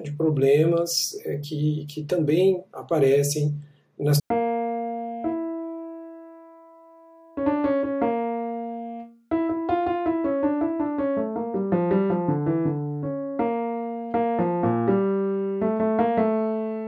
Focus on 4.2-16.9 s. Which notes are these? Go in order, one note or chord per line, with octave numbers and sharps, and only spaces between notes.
A#3
E4
C#4
D4
C#4
C#4
A#3
E4
E4
F4
F4
E4
C#4
D4
E4
D4
C#4
A3
A#3
G3
F3
G3
F3
D3
E3
D3
C#4
A#3
A#3
F3
A#2
G3
A3
A3
A#3
A3